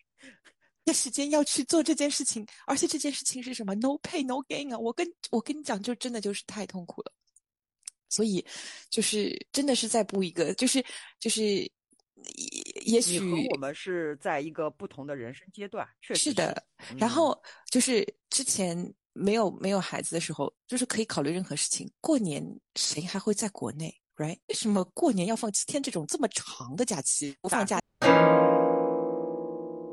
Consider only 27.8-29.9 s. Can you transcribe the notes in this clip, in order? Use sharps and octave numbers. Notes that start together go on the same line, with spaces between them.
E3 F3 A#3 C#4 D#4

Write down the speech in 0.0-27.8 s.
那时间要去做这件事情，而且这件事情是什么？No pay no gain 啊！我跟我跟你讲，就真的就是太痛苦了。所以，就是真的是在布一个，就是就是也许我们是在一个不同的人生阶段，确实是的。然后就是之前没有没有孩子的时候，就是可以考虑任何事情。过年谁还会在国内？Right？为什么过年要放七天这种这么长的假期不放假？